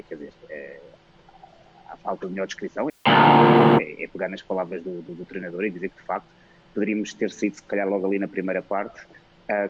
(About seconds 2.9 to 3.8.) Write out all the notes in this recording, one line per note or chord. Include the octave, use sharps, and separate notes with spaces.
D2 A#2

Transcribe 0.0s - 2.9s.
e, quer dizer, é, a falta de melhor descrição